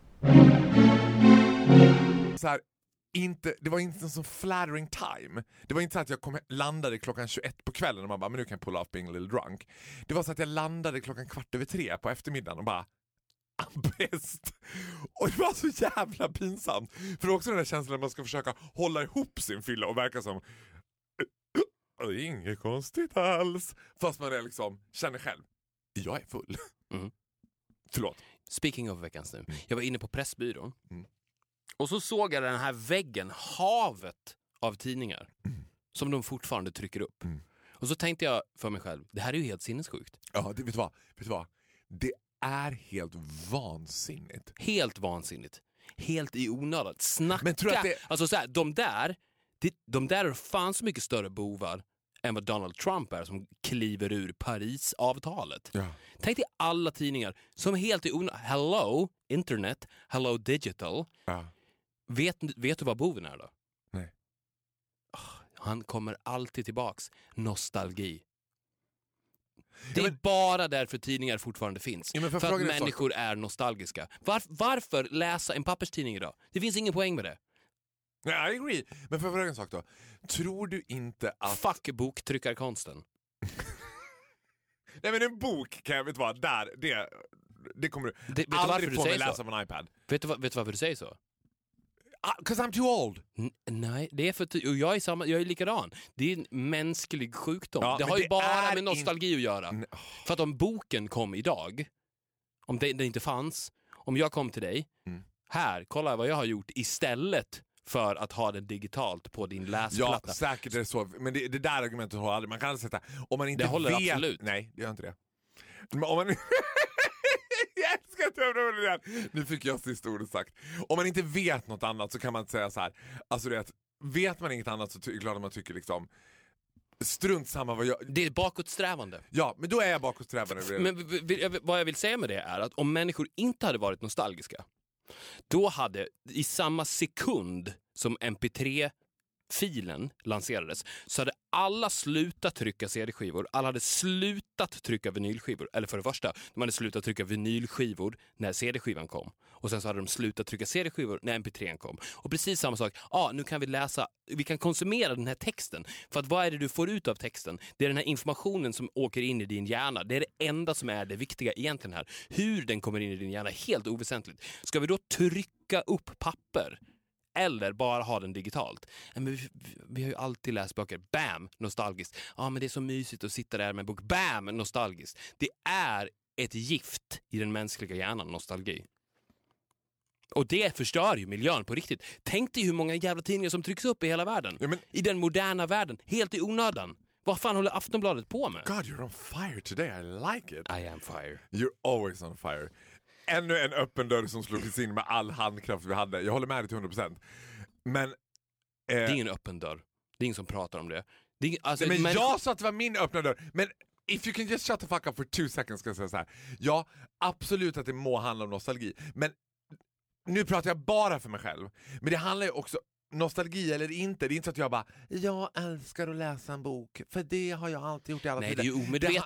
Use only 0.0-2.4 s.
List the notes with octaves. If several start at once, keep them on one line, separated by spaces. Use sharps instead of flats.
D#2 C#3 F#3 C4 D#4
A#2 A3 C#4 A4
A3 C4 F#4 C5
C#3 F3 C4 F#4 A#4